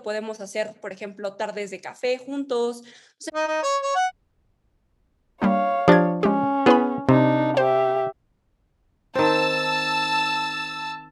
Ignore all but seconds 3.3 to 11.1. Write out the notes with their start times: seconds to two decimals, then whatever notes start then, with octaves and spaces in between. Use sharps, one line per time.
3.35 D#4
3.47 D#4
3.63 C#5
3.82 C#5
3.95 F#5
5.42 G3 A#3 D4 C#5 F5
5.88 F3 D4 G4 G#6
6.23 G#3 C#4 G4
6.66 B3 E4 G#4 B4 B5
7.09 C3 D4 D#4
7.57 G4 C5 E5
9.15 D#3 C4 A5 E6